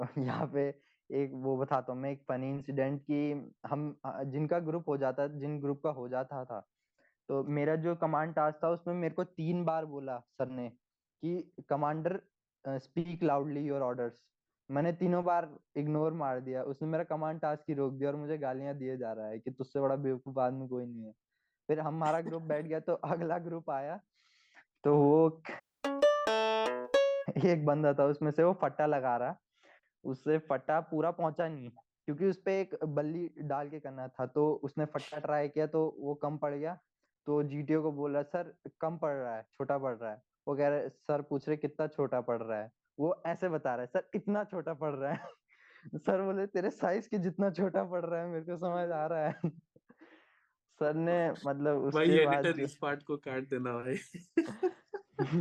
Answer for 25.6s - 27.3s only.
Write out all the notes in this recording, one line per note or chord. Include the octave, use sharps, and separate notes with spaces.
C#4
D5
A3
B2
C#5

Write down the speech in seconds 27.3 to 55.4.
एक बंदा था उसमें से वो फट्टा लगा रहा। उससे फट्टा पूरा पहुँचा नहीं क्योंकि उस पर एक बल्ली डाल के करना था। तो उसने फट्टा ट्राई किया तो वो कम पड़ गया। तो जीटीओ को बोल बोला सर कम पड़ रहा है छोटा पड़ रहा है। वो कह रहे सर पूछ रहे कितना छोटा पड़ रहा है? वो ऐसे बता रहा है सर इतना छोटा पड़ रहा है। सर बोले तेरे साइज़ के जितना छोटा पड़ रहा है मेरे को समझ आ रहा है। सर ने मतलब भाई उसके बाद जो इस पार्ट को काट देना भाई।